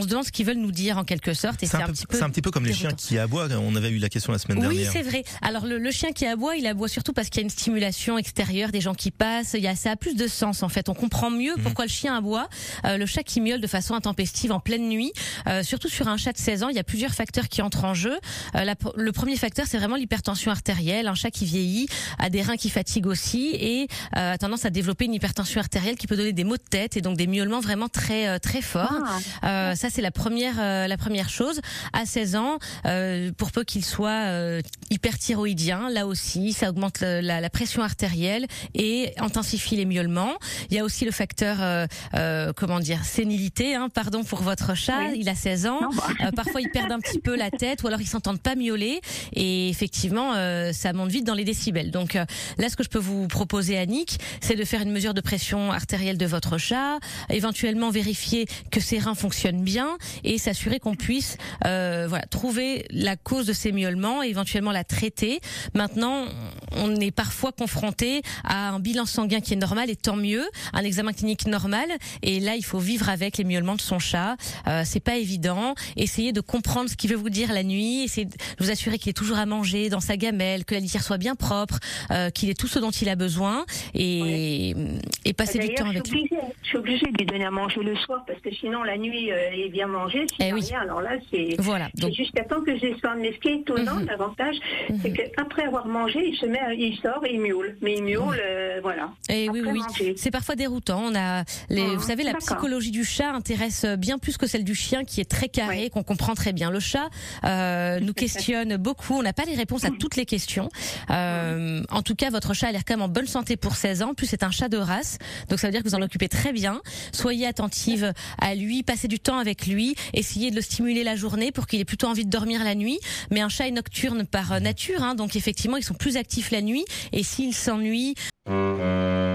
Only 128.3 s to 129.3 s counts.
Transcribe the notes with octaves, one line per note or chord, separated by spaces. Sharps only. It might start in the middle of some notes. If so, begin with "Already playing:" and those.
G2
F#2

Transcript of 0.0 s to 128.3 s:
on se demande ce qu'ils veulent nous dire en quelque sorte, et C'est un, peu- petit peu c'est un petit peu comme les chiens qui aboient. On avait eu la question la semaine Oui, dernière. c'est vrai. Alors le, le chien qui aboie, il aboie surtout parce qu'il y a une stimulation extérieure, des gens qui passent. Il y a ça a plus de sens en fait. On comprend Mhm. mieux pourquoi le chien aboie. Euh, le chat qui miaule de façon intempestive en pleine nuit, euh, surtout sur un chat de 16 ans, il y a plusieurs facteurs qui entrent en jeu. Euh, la- le premier facteur, c'est vraiment l'hypertension artérielle. Un chat qui vieillit a des reins qui fatiguent aussi et euh, a tendance à développer une hypertension artérielle qui peut donner des maux de tête et donc des miaulements vraiment très euh, très forts. Ah. Euh, ça c'est la première euh, la première chose. À 16 ans, euh, pour peu qu'il soit euh, hyperthyroïdien, là aussi, ça augmente le- la, la pression artérielle et intensifie les miaulements. Il y a aussi le facteur, euh, euh, comment dire, sénilité, hein, pardon pour votre chat. Oui. Il a 16 ans. Non, bah. Euh, parfois, ils perdent un petit peu la tête ou alors ils s'entendent pas miauler. Et effectivement, euh, ça monte vite dans les décibels. Donc là, ce que je peux vous proposer, Annick, c'est de faire une mesure de pression artérielle de votre chat, éventuellement vérifier que ses reins fonctionnent bien et s'assurer qu'on puisse euh, voilà trouver la cause de ces miaulements et éventuellement la traiter. Maintenant, on est parfois confronté à un bilan sanguin qui est normal et tant mieux, un examen clinique normal. Et là, il faut vivre avec les miaulements de son chat. Euh, c'est pas évident. Essayez de comprendre ce qu'il veut vous dire la nuit. Essayez de vous assurer qu'il est toujours à manger dans sa gamelle, que la litière soit bien propre, euh, qu'il ait tout ce dont il a besoin et, et passer du D'ailleurs, temps avec lui. je suis obligée de lui donner à manger le soir parce que sinon la nuit euh, il vient manger. Eh oui. rien. Alors là c'est Voilà. Donc, jusqu'à temps que je descende. Mais ce qui est étonnant Mhm. davantage, c'est qu'après avoir mangé, il se met, à- il sort et il miaule. Mais il miaule, euh, voilà. Et oui, Après oui, manger. c'est parfois déroutant. On a, les, Mhm, vous savez, la d'accord. psychologie du chat intéresse bien plus que celle du chien, qui est très carré, Oui. qu'on comprend très bien. Le chat euh, nous questionne beaucoup. On n'a pas les réponses à toutes les questions. Euh, en tout cas, votre chat a l'air quand même en bonne santé pour 16 ans. En Plus c'est un chat de race, donc ça veut dire que vous en occupez très bien. Soyez attentive à lui, passez du temps avec lui, essayez de le stimuler la la journée pour qu'il ait plutôt envie de dormir la nuit. Mais un chat est nocturne par euh, nature, hein, donc effectivement, ils sont plus actifs la nuit. Et s'il s'ennuie,